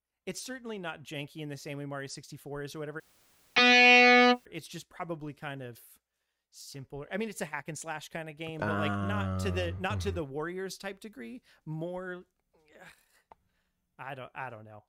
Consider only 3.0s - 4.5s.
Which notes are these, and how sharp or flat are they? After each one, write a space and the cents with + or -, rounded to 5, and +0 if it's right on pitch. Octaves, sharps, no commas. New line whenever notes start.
B3 -5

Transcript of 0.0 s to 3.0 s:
it's certainly not janky in the same way Mario 64 is or whatever.